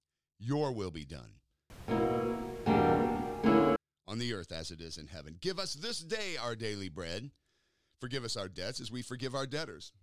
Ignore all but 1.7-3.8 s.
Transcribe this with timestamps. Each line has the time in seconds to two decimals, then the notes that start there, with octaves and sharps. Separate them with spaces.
1.88 B2 A#3 E4
2.66 E2 B2 G3 A#3 D4
3.43 D3 A#3 C#4 E4